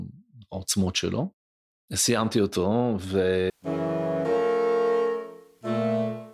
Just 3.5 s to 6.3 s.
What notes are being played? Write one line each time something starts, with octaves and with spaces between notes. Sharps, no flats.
F#2 C#3 E3
F3 A3 C#4 A4 A#4
A#2 A3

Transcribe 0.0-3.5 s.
העוצמות שלו. סיימתי אותו ו,